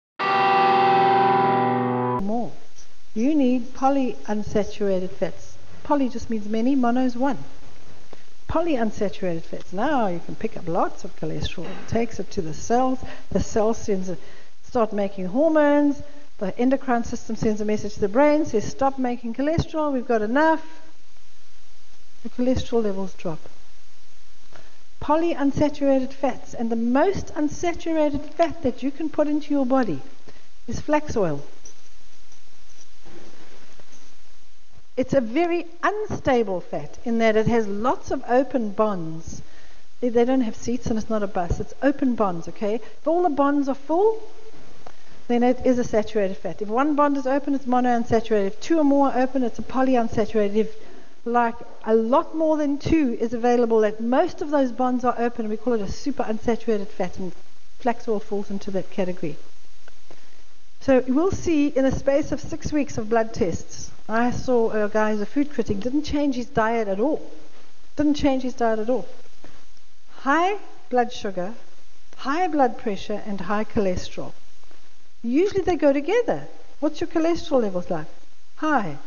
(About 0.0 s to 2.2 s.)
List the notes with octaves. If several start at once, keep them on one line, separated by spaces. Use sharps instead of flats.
B2 G4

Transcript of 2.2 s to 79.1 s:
more. You need polyunsaturated fats. Poly just means many, mono is one polyunsaturated fats. Now you can pick up lots of cholesterol. It takes it to the cells. The cells start making hormones. The endocrine system sends a message to the brain, says stop making cholesterol. We've got enough. The cholesterol levels drop. Polyunsaturated fats, and the most unsaturated fat that you can put into your body is flax oil. It's a very unstable fat in that it has lots of open bonds. They don't have seats and it's not a bus. It's open bonds, okay? If all the bonds are full, then it is a saturated fat. If one bond is open, it's monounsaturated. If two or more are open, it's a polyunsaturated. If like a lot more than two is available, that most of those bonds are open, we call it a super unsaturated fat, and flax oil falls into that category. So we'll see in a space of six weeks of blood tests I saw a guy who's a food critic, didn't change his diet at all. Didn't change his diet at all. High blood sugar, high blood pressure, and high cholesterol. Usually they go together. What's your cholesterol levels like? High.